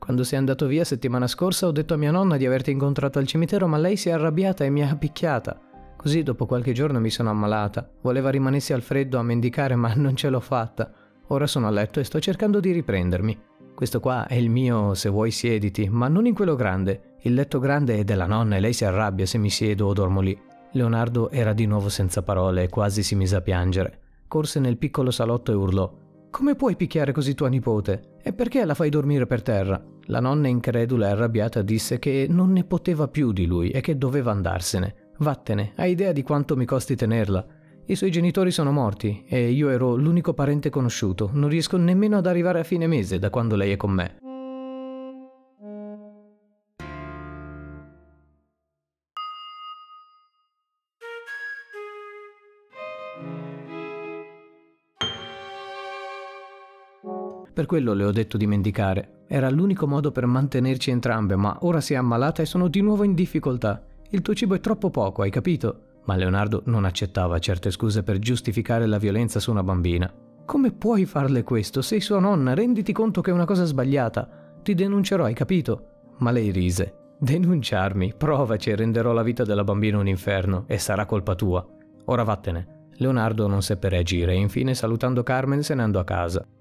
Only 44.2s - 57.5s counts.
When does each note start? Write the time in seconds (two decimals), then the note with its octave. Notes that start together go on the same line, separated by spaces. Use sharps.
44.22 C4
45.60 G#3
46.80 D2 F3 E4 A4
49.17 D#6
51.02 A#4
51.27 G#6
51.73 G#4
52.72 C5 D#5
53.15 C#3 E3
53.68 E4 G#4
55.01 G4 C#5 G7
57.04 F#3 G#3 F#4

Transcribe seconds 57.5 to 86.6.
Per quello le ho detto di mendicare. Era l'unico modo per mantenerci entrambe, ma ora si è ammalata e sono di nuovo in difficoltà. Il tuo cibo è troppo poco, hai capito? Ma Leonardo non accettava certe scuse per giustificare la violenza su una bambina. Come puoi farle questo? Sei sua nonna, renditi conto che è una cosa sbagliata. Ti denuncerò, hai capito? Ma lei rise. Denunciarmi, provaci e renderò la vita della bambina un inferno e sarà colpa tua. Ora vattene. Leonardo non seppe reagire e infine salutando Carmen se ne andò a casa.